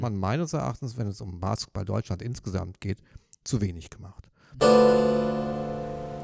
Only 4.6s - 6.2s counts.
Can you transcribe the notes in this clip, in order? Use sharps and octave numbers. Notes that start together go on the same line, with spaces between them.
D2 F3 D4 B4